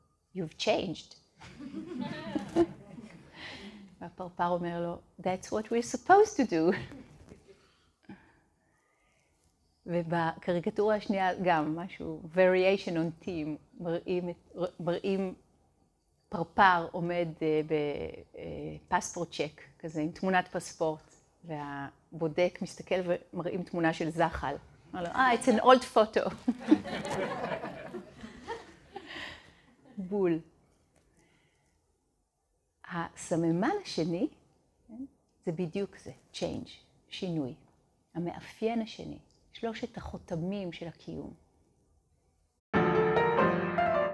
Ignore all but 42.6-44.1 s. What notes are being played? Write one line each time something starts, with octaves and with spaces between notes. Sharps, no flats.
E1 D2 D3 F3 A4
A4
A#4
A1 G2 F3 C5
F5
E5
D5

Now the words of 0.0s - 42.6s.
You've changed. והפרפר אומר לו, That's what we're supposed to do. ובקריקטורה השנייה גם משהו, variation on team, מראים, מראים פרפר עומד אה, בפספורט צ'ק, כזה עם תמונת פספורט, והבודק מסתכל ומראים תמונה של זחל. אמר לו, אה, it's an old photo. בול. הסממן השני, כן, זה בדיוק זה, change, שינוי. המאפיין השני, שלושת החותמים של הקיום.